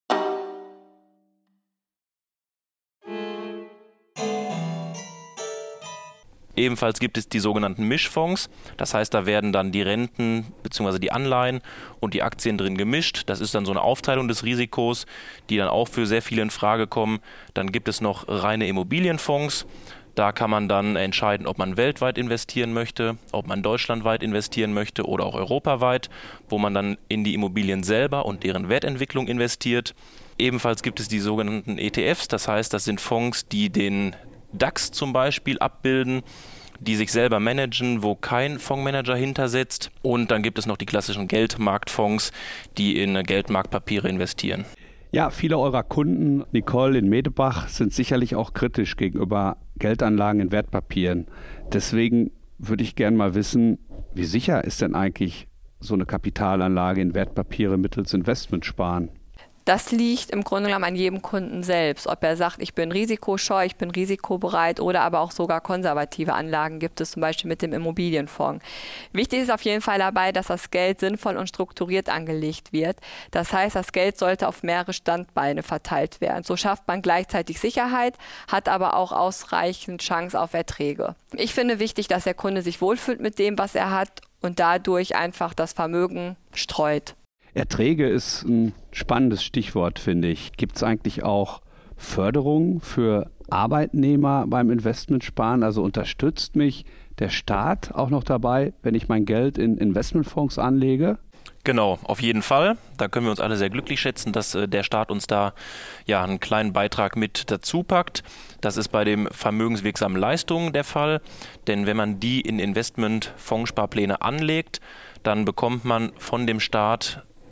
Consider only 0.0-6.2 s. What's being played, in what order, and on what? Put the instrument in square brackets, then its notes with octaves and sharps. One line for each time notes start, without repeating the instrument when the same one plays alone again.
[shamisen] G3 D#4 F#4
[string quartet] G#3 A3 G#4 [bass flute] F4
[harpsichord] D3 G#3 A3 B3 D4 F4
B2 E3 G3
A#4 A#5 B5
G4 A4 A#4 D5 E5
D#5 A5 B5